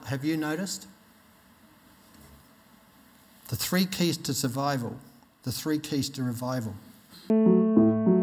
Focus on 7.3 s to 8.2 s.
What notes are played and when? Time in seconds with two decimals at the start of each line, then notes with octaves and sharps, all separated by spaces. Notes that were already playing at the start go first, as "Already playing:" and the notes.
Already playing: A3
7.46 F#3
7.76 A2
8.06 F#3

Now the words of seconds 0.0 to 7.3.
Have you noticed? The three keys to survival, the three keys to revival